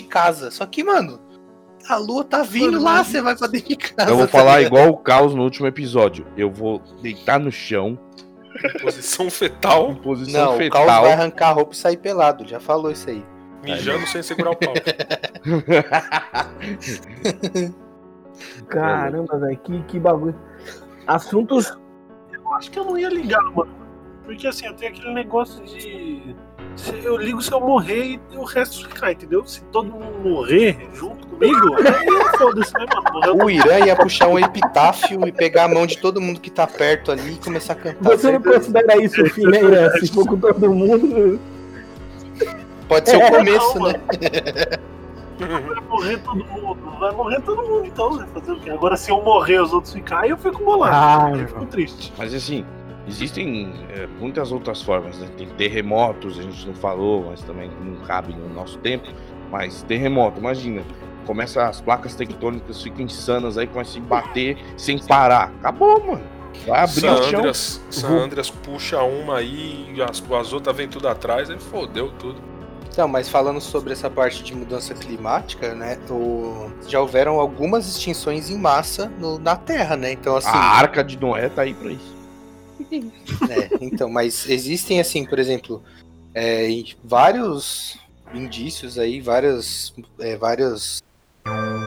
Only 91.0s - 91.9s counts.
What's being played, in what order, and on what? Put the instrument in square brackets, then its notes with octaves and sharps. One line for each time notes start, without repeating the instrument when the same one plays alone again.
[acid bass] A2 [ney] C5 [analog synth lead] D6